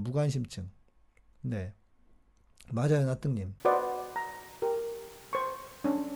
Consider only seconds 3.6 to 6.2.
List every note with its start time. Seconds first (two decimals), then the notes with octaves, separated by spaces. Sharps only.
3.65 F#4 B4 C5 D5 D#5 F#5
4.16 A#5
4.62 G4 A#4
5.33 C5 C#6
5.84 C#4 D4